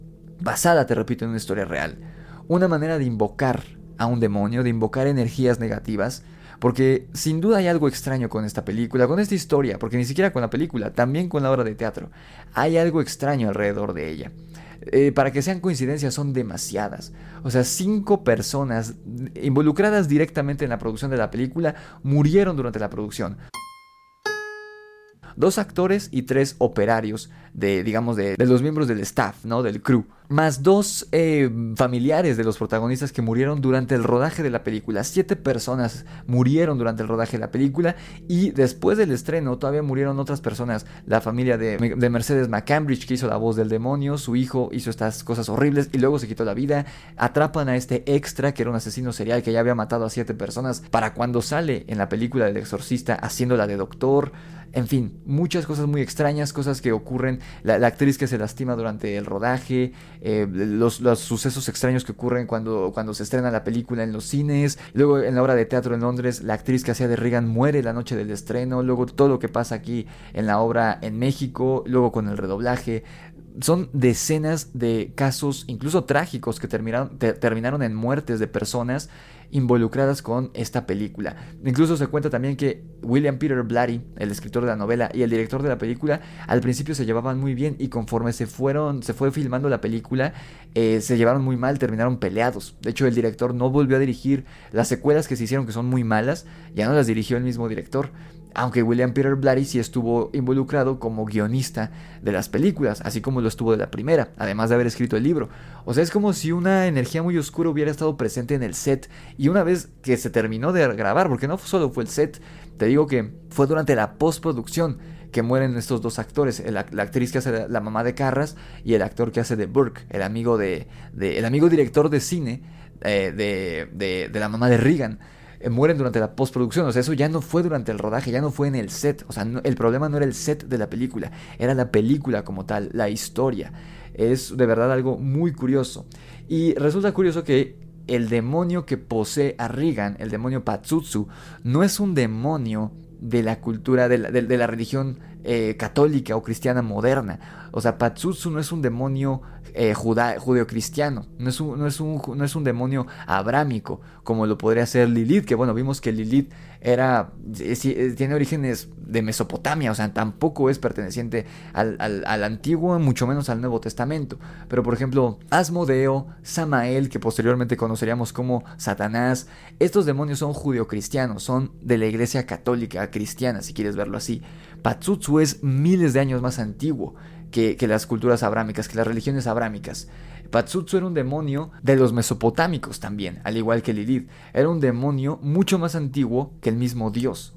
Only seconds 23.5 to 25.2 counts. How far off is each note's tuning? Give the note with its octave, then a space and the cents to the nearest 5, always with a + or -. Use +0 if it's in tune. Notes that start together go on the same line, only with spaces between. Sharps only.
C6 +30
G#4 +30